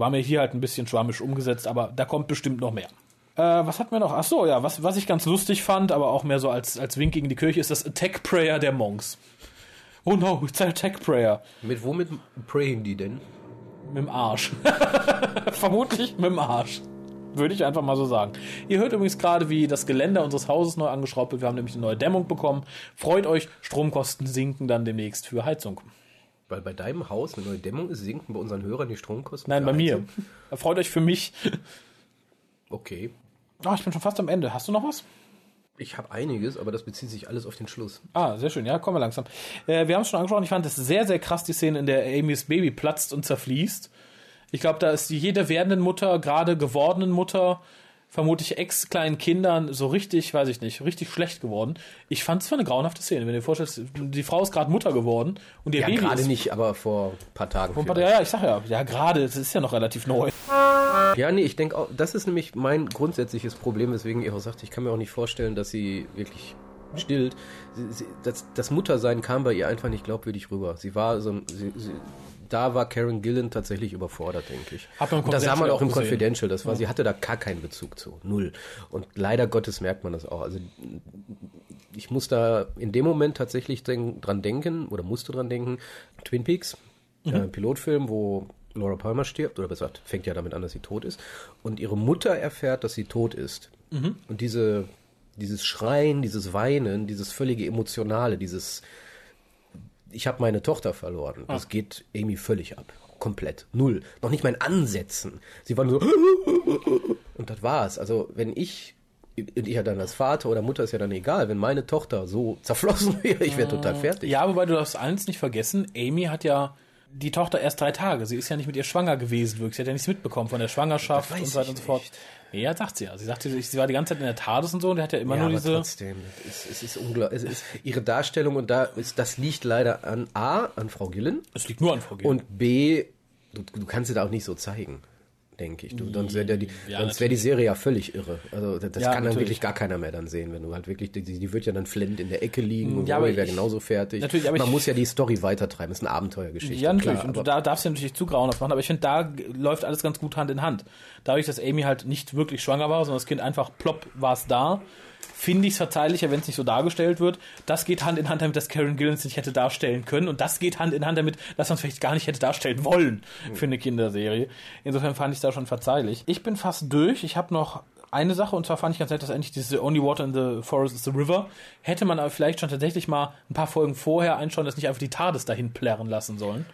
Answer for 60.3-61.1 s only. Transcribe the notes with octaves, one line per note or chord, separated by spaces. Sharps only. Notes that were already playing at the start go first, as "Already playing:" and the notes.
C#4
C#4
G3